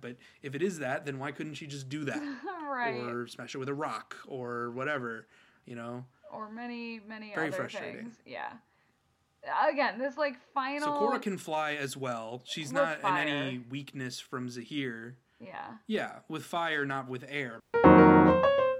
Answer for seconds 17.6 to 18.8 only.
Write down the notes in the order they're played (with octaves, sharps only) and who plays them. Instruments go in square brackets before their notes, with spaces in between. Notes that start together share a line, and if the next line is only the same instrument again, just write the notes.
[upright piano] A#4
[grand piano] F2 D#3 F#3 A#3 D#4 [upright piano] C5
[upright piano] A#4
A#4
C5
C#5
C5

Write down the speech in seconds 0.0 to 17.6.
But if it is that, then why couldn't she just do that right. Or, smash it with a rock or whatever? You know, Or many, many Very other frustrating. things. Yeah. again, this like final. So Korra can fly as well. She's not in any weakness from Zahir. Yeah. Yeah, with fire, not with air.